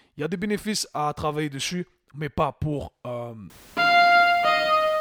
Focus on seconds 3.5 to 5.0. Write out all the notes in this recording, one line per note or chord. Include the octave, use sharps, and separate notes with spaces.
F5
D#5